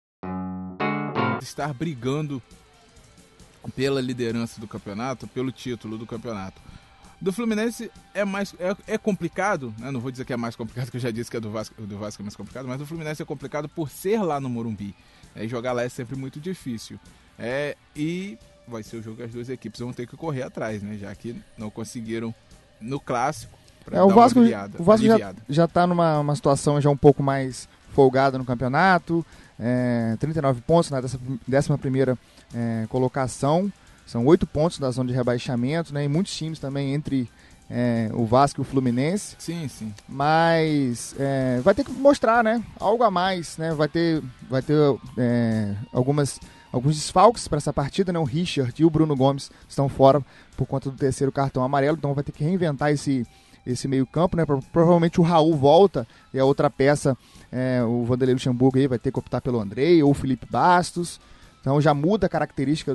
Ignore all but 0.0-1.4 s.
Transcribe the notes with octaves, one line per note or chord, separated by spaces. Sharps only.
F#2
D3 G#3 F#4 G#4
A2 C3 F3 F#4 A#4 F5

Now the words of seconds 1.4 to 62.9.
estar brigando pela liderança do campeonato, pelo título do campeonato. Do Fluminense é mais é, é complicado, né? não vou dizer que é mais complicado, que eu já disse que é do Vasco, do Vasco é mais complicado, mas do Fluminense é complicado por ser lá no Morumbi. É, jogar lá é sempre muito difícil. É, e vai ser o jogo que as duas equipes vão ter que correr atrás, né? Já que não conseguiram no clássico. É, o, Vasco, aliviada, o Vasco já, já tá numa uma situação já um pouco mais folgada no campeonato. É, 39 pontos na 11 primeira é, colocação. São oito pontos da zona de rebaixamento, né? E muitos times também entre é, o Vasco e o Fluminense. Sim, sim. Mas é, vai ter que mostrar, né? Algo a mais, né? Vai ter, vai ter é, algumas, alguns desfalques para essa partida, né? O Richard e o Bruno Gomes estão fora por conta do terceiro cartão amarelo, então vai ter que reinventar esse, esse meio campo, né? Provavelmente o Raul volta e a outra peça, é, o Vanderlei Luxemburgo aí vai ter que optar pelo Andrei ou Felipe Bastos. Então já muda a característica